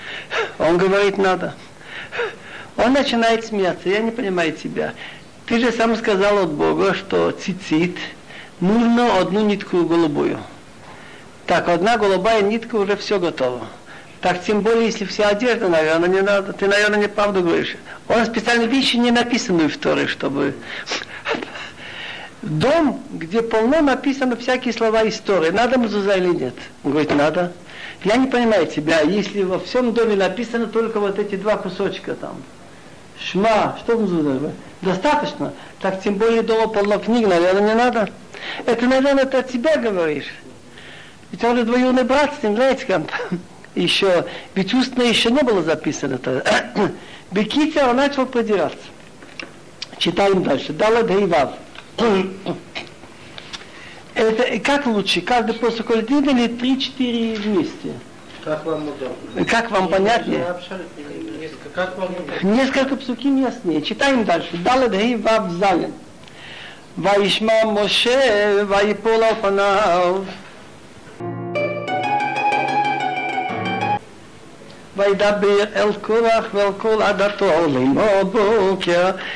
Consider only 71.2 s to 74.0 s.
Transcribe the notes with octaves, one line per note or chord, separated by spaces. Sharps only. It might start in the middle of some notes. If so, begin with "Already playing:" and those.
Already playing: A#2 F3 A#3 C#4 F4
D5
F#5
G#5
G5
G#5
G5
G#5
G5
F#5
G5
G5
F#5
A2 F#3 A#3
G5
G#5